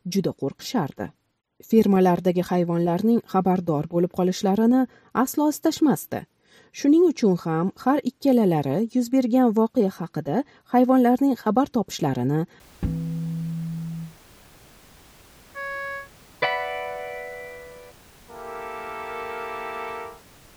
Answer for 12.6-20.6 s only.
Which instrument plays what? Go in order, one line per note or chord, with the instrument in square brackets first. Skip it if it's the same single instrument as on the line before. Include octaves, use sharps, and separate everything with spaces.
[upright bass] E3 C4
[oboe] C#5
[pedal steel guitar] B4 D5 E5 F#5 B5
[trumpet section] A#3 E4 G4 A4 A#4